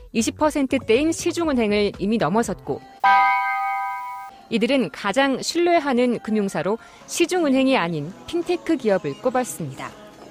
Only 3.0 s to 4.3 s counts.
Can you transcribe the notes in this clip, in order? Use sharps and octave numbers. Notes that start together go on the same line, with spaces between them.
G5 B5 D#6 G6 C7 C#7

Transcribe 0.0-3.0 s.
20%대인 시중은행을 이미 넘어섰고